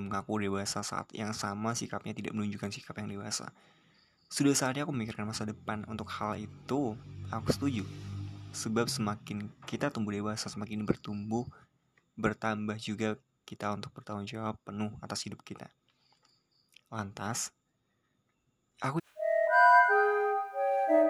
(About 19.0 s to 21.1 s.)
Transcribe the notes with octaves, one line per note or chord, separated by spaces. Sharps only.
D#5 E5
F5 B5 F#6 G6
G#4 G5
C#5 G5
D#4 D5 E5